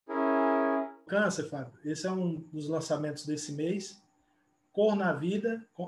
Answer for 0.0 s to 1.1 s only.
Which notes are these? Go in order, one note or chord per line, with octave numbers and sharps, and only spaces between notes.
C#4 E4 G#4 A#4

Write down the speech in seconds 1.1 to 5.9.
câncer, Fábio. Esse é um dos lançamentos desse mês. Cor na vida,